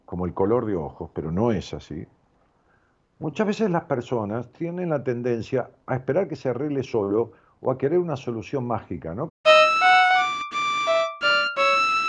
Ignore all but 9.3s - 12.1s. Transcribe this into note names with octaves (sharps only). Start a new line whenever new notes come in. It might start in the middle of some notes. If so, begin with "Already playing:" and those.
D#5 E6
F#5
D6
D6
E5
D5 F6
C#5 E6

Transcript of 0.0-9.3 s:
como el color de ojos, pero no es así, muchas veces las personas tienen la tendencia a esperar que se arregle solo o a querer una solución mágica, ¿no?